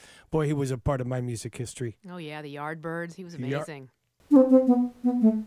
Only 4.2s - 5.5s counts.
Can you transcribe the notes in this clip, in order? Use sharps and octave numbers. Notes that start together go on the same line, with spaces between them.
D4
C4
C4
B3
B3
A3